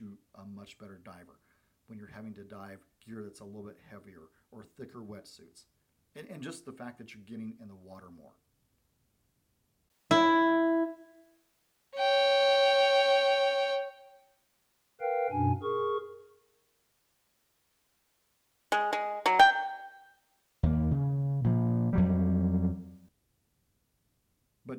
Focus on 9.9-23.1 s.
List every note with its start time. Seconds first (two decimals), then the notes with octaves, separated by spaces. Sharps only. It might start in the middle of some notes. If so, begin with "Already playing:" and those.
10.11 E4
11.97 C#5 G5
15.01 A#4 B4 F5 G5
15.32 F#2 B2 D4 G#5
15.63 G#4 A#4 C#6
18.72 G#3
18.93 G#3
19.26 F#3
19.39 G5
20.63 D#2 A#3
20.91 C#3
21.44 A#2 F3
21.93 F2 F#3 G3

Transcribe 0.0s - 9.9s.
you a much better diver when you're having to dive gear that's a little bit heavier or thicker wetsuits. And, and just the fact that you're getting in the water more.